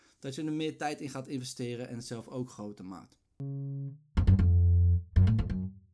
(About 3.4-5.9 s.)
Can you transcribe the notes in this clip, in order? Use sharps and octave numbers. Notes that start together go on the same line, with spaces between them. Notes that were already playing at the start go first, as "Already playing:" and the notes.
Already playing: C#3
F2
F#2
F2
F#2
A2
F2
F#2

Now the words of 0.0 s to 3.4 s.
dat je er meer tijd in gaat investeren en zelf ook groter maakt.